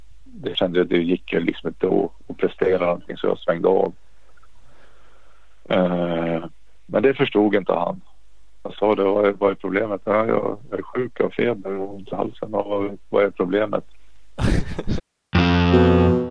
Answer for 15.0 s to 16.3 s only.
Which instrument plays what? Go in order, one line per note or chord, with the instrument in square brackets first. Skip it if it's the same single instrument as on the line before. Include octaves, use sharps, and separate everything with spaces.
[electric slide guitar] F2 F3
[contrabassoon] B2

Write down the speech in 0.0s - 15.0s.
det kände det gick ju liksom inte att, att prestera någonting så jag svängde av. Eh, men det förstod inte han. Jag sa det, vad är, vad är problemet? Ja, jag, jag är sjuk av feber och ont i halsen. Och vad, vad är problemet?